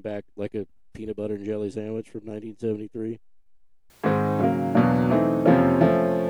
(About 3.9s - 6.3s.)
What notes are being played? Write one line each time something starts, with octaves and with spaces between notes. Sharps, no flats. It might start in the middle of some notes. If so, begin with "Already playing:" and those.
G#2 D#3 G#3 C4 D#4
C#3 F#3 A#3
E2 B2 F#3 A#3 D4
E3 A3 C4 D#4
F2 C3 F3 A#3 C#4
F3 A3 C#4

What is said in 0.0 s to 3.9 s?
back like a peanut butter and jelly sandwich from 1973.